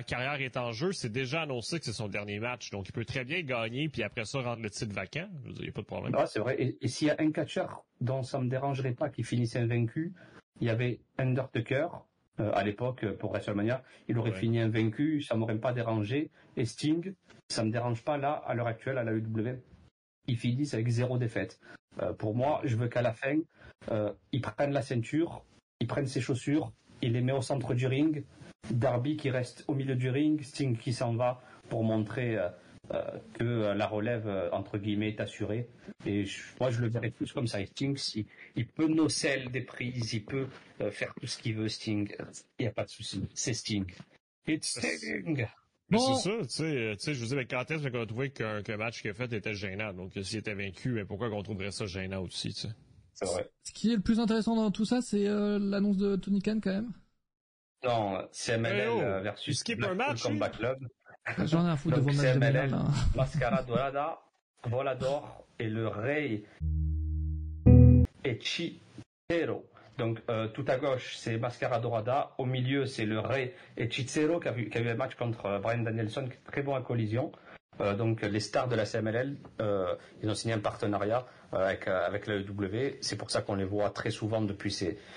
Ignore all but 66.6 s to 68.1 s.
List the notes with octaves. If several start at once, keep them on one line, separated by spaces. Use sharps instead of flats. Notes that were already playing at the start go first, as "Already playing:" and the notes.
Already playing: D#2 D#3
E2 B2 G3 B3